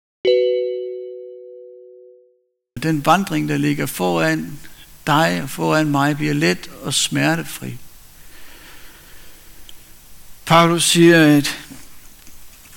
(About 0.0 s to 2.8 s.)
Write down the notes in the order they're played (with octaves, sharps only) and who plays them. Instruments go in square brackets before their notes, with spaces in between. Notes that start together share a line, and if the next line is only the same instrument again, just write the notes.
[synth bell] F#4 B4